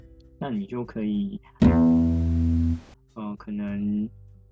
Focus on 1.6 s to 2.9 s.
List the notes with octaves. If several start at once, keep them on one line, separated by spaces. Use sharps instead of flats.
E2 B3